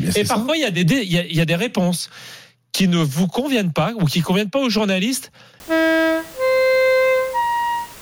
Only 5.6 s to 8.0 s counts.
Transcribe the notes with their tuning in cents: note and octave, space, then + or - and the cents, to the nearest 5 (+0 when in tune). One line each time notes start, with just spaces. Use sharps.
E4 -35
C5 -10
A#5 +25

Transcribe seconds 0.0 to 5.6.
Et parfois, il y a des, il y a, il y a des réponses qui ne vous conviennent pas ou qui conviennent pas aux journalistes.